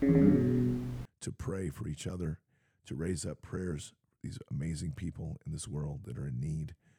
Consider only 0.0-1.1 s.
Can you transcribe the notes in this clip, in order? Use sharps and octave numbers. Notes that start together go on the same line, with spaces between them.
C#3
E2
C#3
G2
B2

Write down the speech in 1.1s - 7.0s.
to pray for each other, to raise up prayers these amazing people in this world that are in need.